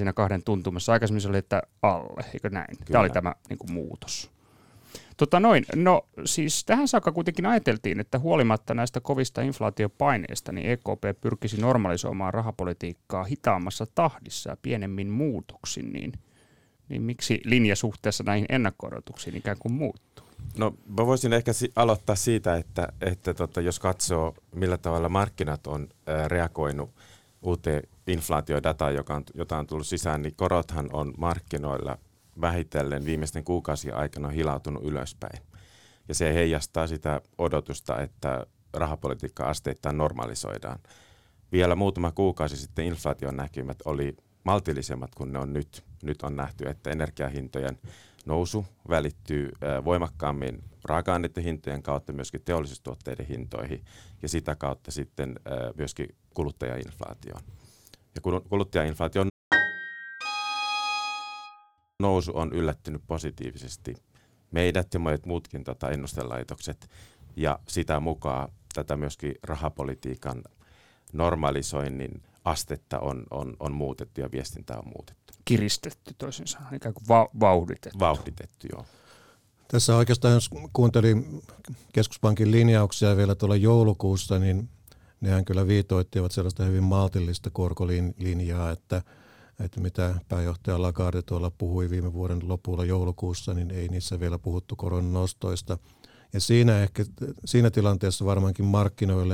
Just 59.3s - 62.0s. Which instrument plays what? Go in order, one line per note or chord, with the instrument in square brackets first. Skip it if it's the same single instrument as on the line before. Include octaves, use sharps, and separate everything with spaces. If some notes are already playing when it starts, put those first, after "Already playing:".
[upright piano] G6 A#6
[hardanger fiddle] G#5 D#6